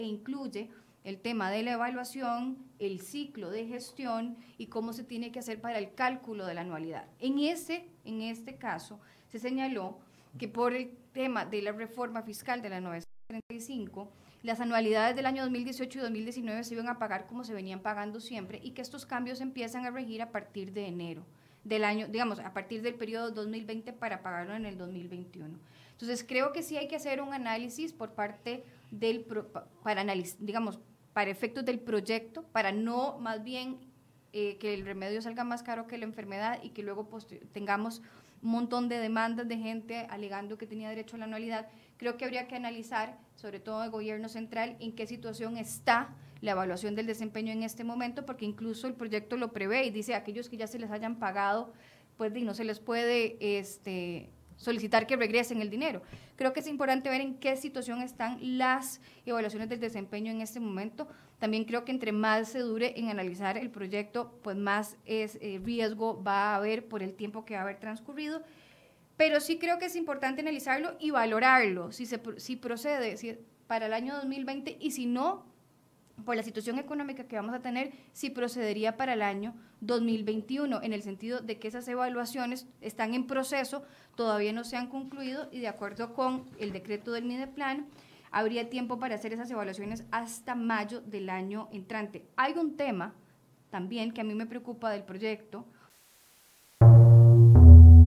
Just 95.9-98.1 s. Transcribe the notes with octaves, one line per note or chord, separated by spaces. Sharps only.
A#2
E2